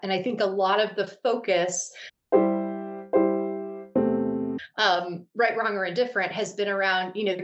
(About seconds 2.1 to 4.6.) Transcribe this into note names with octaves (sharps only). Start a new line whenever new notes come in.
G3 E4 G4 C5
G3 E4 G4 C5
E2 C3 A3 C4